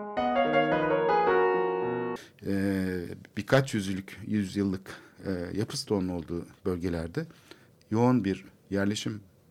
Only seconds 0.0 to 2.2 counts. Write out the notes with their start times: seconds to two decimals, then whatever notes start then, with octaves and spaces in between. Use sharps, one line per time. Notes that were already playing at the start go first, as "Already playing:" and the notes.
Already playing: G#3
0.17 B3 D#5 F#5
0.35 C#5 F5
0.45 D#3
0.53 C#5 F5
0.71 F3 B4 D#5
0.82 B4
0.90 A#4 C#5
0.99 A#3
1.09 G#4 B4
1.27 C#4 F#4 A#4
1.54 F3
1.82 B2